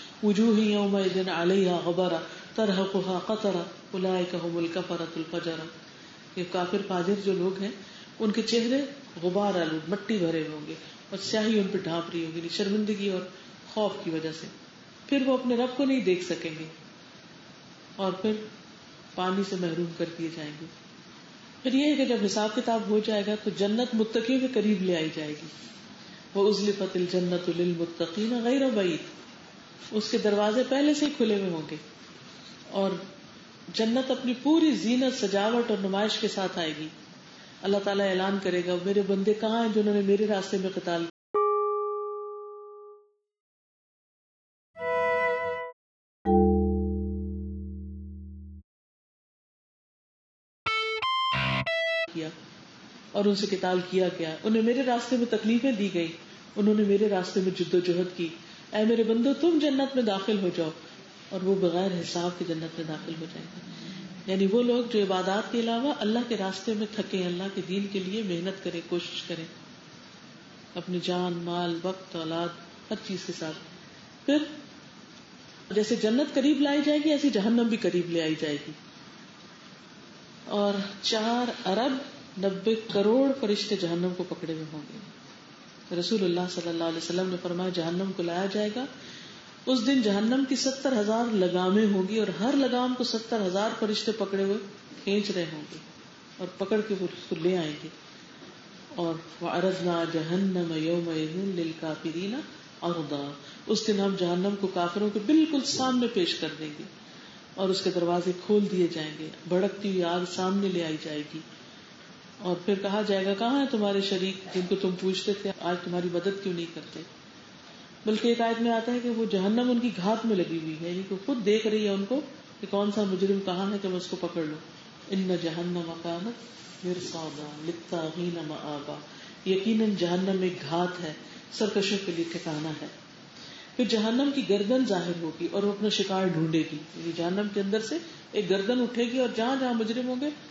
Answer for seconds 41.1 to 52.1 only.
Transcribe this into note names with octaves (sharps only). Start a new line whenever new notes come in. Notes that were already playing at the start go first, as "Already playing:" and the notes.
G#4 D6
B4 E5
D#2 G3 F4 A4 G5
A4
C6
C2
E5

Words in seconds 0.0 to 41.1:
وجوہ یوم علیہ غبارا طرح قطرا اولئک هم الکفرۃ الفجر یہ کافر فاجر جو لوگ ہیں، ان کے چہرے غبار آلود مٹی بھرے ہوں گے اور سیاہی ان پہ ڈھانپ رہی ہوگی یعنی شرمندگی اور خوف کی وجہ سے۔ پھر وہ اپنے رب کو نہیں دیکھ سکیں گے۔ اور پھر پانی سے محروم کر دیے جائیں گے۔ پھر یہ ہے کہ جب حساب کتاب ہو جائے گا تو جنت متقیوں کے قریب لے آئی جائے گی۔ وہ ازلی فتل جنت للمتقین غیر بعید۔ اس کے دروازے پہلے سے ہی کھلے ہوئے ہوں گے۔ اور جنت اپنی پوری زینت، سجاوٹ اور نمائش کے ساتھ آئے گی۔ اللہ تعالیٰ اعلان کرے گا، میرے بندے کہاں ہیں جنہوں نے میرے راستے میں قتال